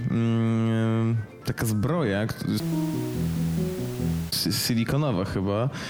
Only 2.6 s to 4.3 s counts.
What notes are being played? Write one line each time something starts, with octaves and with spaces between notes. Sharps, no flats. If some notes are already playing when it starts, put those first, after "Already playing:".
Already playing: E3
D#4
B2
E2
E2
F#3
B2
E2